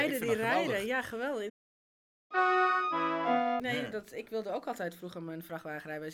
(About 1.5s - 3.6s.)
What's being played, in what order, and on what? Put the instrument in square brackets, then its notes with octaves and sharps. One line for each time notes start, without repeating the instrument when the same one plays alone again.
[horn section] F#4 [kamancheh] D#6
[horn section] E3 C#4 E4
[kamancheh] B3 F5